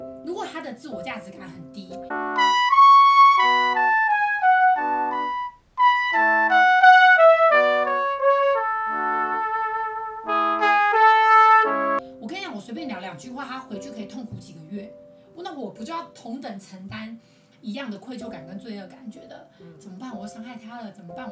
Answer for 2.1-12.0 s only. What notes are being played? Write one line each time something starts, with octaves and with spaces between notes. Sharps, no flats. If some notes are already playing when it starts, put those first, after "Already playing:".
Already playing: A3 D4 F#4
B5
C#6
B3 F#4 B5
A5
G#5
F#5
B3 D4 F#4 A5
B5
B5
A3 E4 A5
F#5
F#5
E5
B3 F#4 D5
C#5
C#5
A4
A3 D4 F#4
A3 E4 G#4
G#4
A4
G#3 C#4 E4 C#5